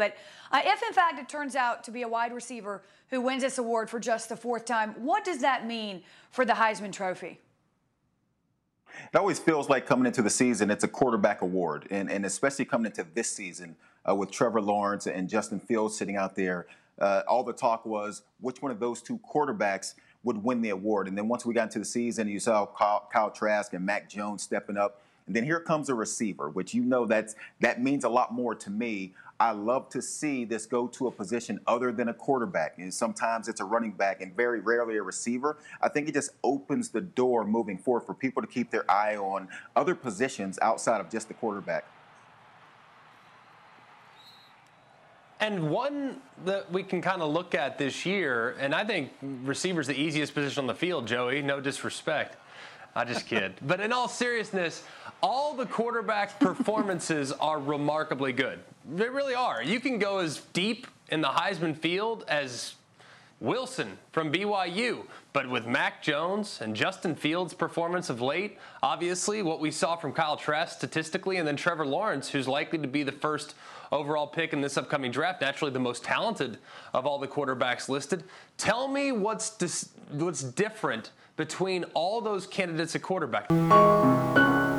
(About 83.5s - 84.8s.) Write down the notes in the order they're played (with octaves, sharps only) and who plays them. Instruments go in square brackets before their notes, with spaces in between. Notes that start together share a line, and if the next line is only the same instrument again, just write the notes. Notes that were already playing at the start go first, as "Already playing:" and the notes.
Already playing: [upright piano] E3
G#3 C#6
C3
C#4 F#6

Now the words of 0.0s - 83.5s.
But uh, if in fact it turns out to be a wide receiver who wins this award for just the fourth time, what does that mean for the Heisman Trophy? It always feels like coming into the season, it's a quarterback award, and, and especially coming into this season uh, with Trevor Lawrence and Justin Fields sitting out there. Uh, all the talk was which one of those two quarterbacks would win the award. And then once we got into the season, you saw Kyle, Kyle Trask and Mac Jones stepping up. And then here comes a receiver, which you know that's that means a lot more to me. I love to see this go to a position other than a quarterback. And sometimes it's a running back and very rarely a receiver. I think it just opens the door moving forward for people to keep their eye on other positions outside of just the quarterback. And one that we can kind of look at this year, and I think receiver's the easiest position on the field, Joey, no disrespect. I just kid. but in all seriousness, all the quarterbacks' performances are remarkably good. They really are. You can go as deep in the Heisman field as Wilson from BYU. But with Mac Jones and Justin Fields' performance of late, obviously what we saw from Kyle Trask statistically, and then Trevor Lawrence, who's likely to be the first overall pick in this upcoming draft, naturally the most talented of all the quarterbacks listed. Tell me what's dis- what's different between all those candidates at quarterback.